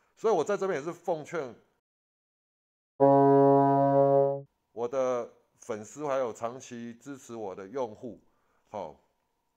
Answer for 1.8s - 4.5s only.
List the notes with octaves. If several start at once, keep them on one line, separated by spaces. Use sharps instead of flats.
C#3